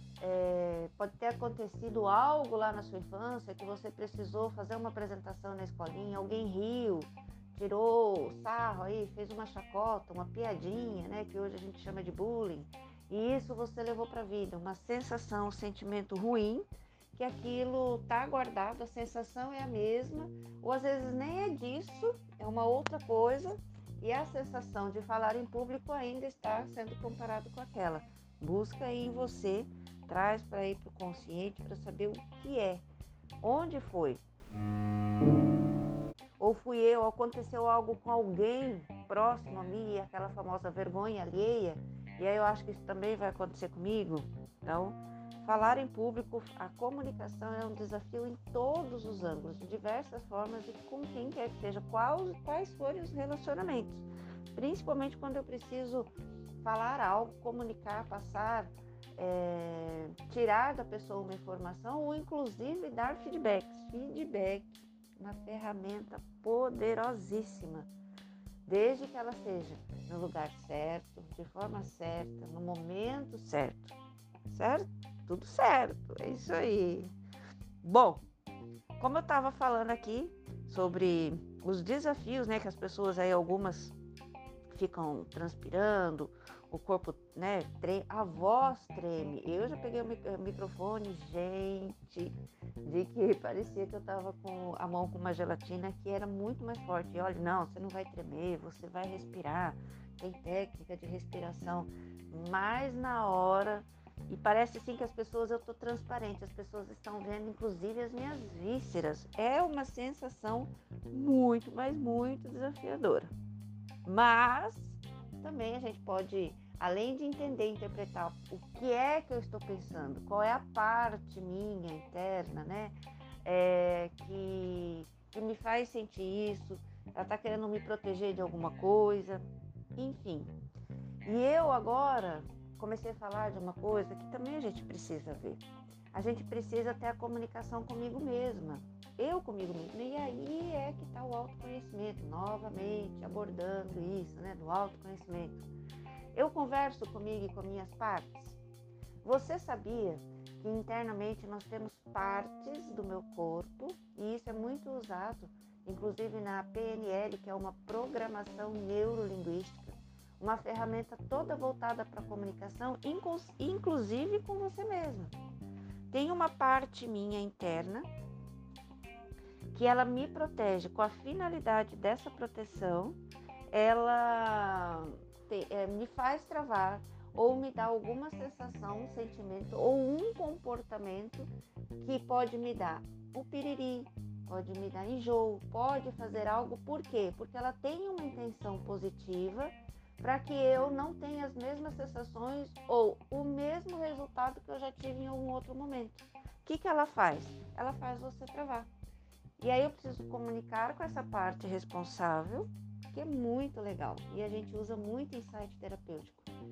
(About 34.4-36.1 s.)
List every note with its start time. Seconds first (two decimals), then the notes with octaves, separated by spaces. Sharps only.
34.51 G#2
35.21 G#1 A2 D3